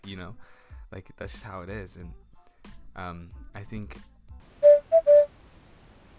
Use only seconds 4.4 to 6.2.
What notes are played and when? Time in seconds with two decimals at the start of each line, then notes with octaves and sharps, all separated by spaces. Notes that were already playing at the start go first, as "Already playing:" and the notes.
4.63 D5
4.92 E5
5.07 D5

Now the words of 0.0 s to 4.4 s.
You know, like that's just how it is, and um, I think